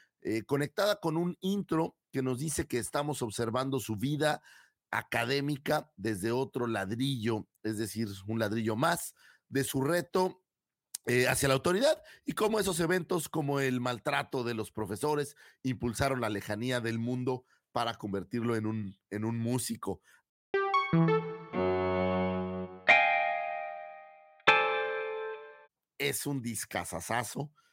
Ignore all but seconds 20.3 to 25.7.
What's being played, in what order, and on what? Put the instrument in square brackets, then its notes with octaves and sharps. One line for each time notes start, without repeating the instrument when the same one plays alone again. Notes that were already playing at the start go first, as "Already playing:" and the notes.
[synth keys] G4
C#6
E3
A4
[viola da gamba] F#2 F#3
[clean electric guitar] D#5 F5 G5 G#5
A4 C5 D5 G#5 A5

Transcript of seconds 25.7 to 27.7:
Es un discazazazo.